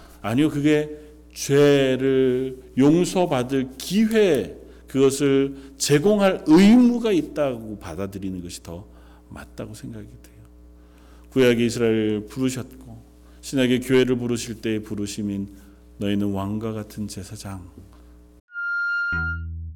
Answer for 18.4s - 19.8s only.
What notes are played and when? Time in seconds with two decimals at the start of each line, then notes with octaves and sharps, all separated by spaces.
18.51 F6
19.13 E2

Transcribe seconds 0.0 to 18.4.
아니요, 그게 죄를 용서받을 기회, 그것을 제공할 의무가 있다고 받아들이는 것이 더 맞다고 생각이 돼요. 구약의 이스라엘 부르셨고 신약의 교회를 부르실 때의 부르심인 너희는 왕과 같은 제사장이라고